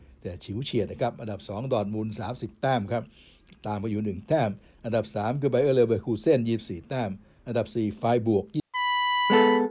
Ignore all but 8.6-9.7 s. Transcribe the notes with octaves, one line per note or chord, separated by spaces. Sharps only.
B5
G#3 B3 A4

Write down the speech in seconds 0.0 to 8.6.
แต่ฉิวเฉียดนะครับ อันดับ 2 ดอร์ทมุนด์30 แต้มครับ ตามมาอยู่ 1 แต้ม อันดับ 3 คือไบเออร์เลเวอร์คูเซน24 แต้ม อันดับ 4 ไฟร์บวร์ก